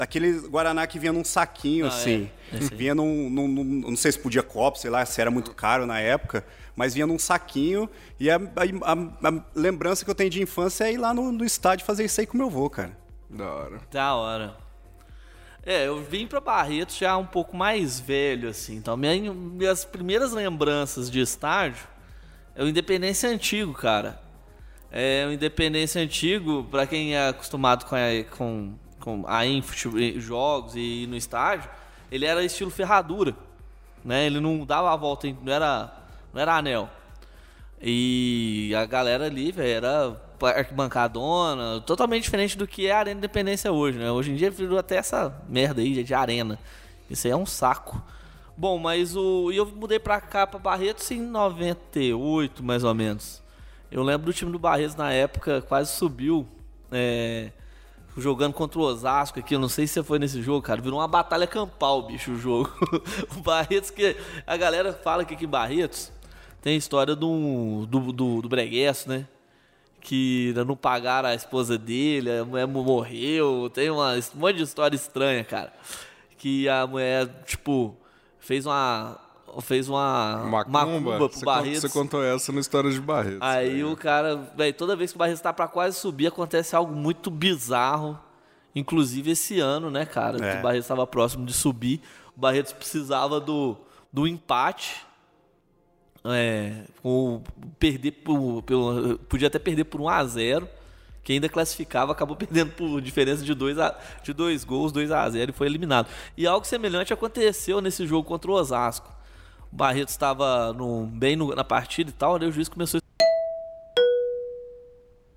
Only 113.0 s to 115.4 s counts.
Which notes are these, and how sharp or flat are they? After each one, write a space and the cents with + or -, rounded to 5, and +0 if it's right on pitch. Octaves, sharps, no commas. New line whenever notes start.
E5 -5
B4 -20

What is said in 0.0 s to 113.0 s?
Aquele Guaraná que vinha num saquinho, Ah, assim. é. Vinha num, num- num- Não sei se podia copo, sei lá, se era muito caro na época. Mas vinha num saquinho. E a, a- a- a lembrança que eu tenho de infância é ir lá no, no estádio fazer isso aí com meu avô, cara. Da hora. Da hora. É, eu vim pra Barretos já um pouco mais velho, assim. Então, minha- minhas primeiras lembranças de estádio é o Independência Antigo, cara. É o Independência Antigo, pra quem é acostumado com a, com, com a em jogos e no estádio, ele era estilo ferradura. Né? Ele não dava a volta, não era, não era anel. E a galera ali, era arquibancadona, totalmente diferente do que é a Arena Independência hoje, né? Hoje em dia virou até essa merda aí de arena. Isso aí é um saco. Bom, mas o. E eu mudei pra cá, pra Barretos, em 98, mais ou menos. Eu lembro do time do Barretos na época, quase subiu. É, jogando contra o Osasco aqui, eu não sei se foi nesse jogo, cara, virou uma batalha campal, bicho, o jogo. o Barretos, que a galera fala que aqui em Barretos tem a história do, do, do, do Breguesso, né? Que não pagaram a esposa dele, a mulher morreu, tem uma, um monte de história estranha, cara. Que a mulher, tipo, fez uma. Fez uma Macumba, macumba pro você, você contou essa na história de Barretos. Aí o cara, velho, toda vez que o Barretos tá pra quase subir, acontece algo muito bizarro. Inclusive esse ano, né, cara? É. Que o Barretos estava próximo de subir. O Barretos precisava do, do empate. É, com, perder por, pelo, podia até perder por 1 a 0 que ainda classificava, acabou perdendo por diferença de dois, a, de dois gols, 2 a 0 e foi eliminado. E algo semelhante aconteceu nesse jogo contra o Osasco. O Barretos estava no- bem no- na partida e tal, aí o juiz começou a